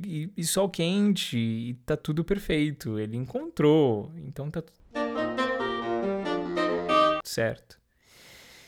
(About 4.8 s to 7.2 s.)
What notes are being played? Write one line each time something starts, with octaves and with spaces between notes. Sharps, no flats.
A#3 D4
A#2 C4 D#4
A#3 C4
A#2 G4 A#4
A#2
G3
F2 D4
F2
C4 D#4
F2
D#3 D#4 G4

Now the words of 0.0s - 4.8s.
e, e sol quente, e tá tudo perfeito. Ele encontrou, então tá tudo